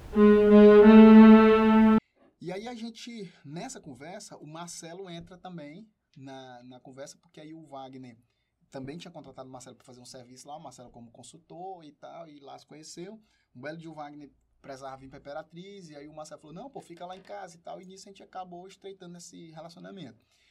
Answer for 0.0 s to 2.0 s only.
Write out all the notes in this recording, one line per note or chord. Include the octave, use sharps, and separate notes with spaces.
G#3
G#3
A3